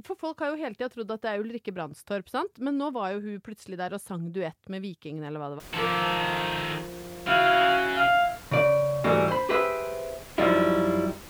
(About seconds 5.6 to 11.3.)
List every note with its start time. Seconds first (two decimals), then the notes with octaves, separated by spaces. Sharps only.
5.74 D#3 F3 A#3 A4
7.27 C#3 E4 F#4 F5
7.97 F5
8.51 C#3 D5
9.04 G#2 E3 G3 A3 A#3 F#4
9.28 C5 B5
9.49 G4 G#4 B4 C5 E5
10.38 F#2 F3 G3 D#4 E4